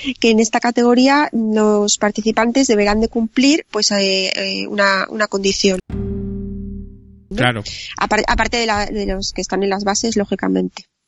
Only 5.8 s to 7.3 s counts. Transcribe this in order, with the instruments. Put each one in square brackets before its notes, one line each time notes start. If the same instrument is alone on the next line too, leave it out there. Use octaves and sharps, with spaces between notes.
[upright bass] D1 G3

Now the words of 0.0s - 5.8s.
que en esta categoría los participantes deberán de cumplir pues eh, eh, una, una condición,